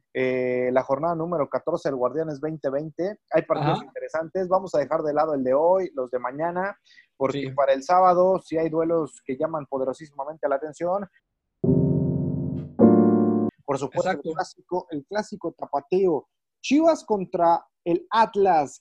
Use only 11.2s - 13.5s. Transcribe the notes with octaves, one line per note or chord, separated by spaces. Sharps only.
G1 F2 C3
A2 F#3 A#3 D4 F4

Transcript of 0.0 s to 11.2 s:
eh, la jornada número 14 del Guardianes 2020. Hay partidos interesantes. Vamos a dejar de lado el de hoy, los de mañana, porque para el sábado sí hay duelos que llaman poderosísimamente la atención.